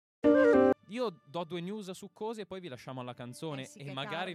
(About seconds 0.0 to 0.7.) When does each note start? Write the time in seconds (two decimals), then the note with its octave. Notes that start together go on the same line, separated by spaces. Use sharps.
0.24 D4 A#4
0.35 C5
0.44 A#4
0.53 C4 G4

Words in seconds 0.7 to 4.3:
Io do due news succose e poi vi lasciamo alla canzone Eh sì, e magari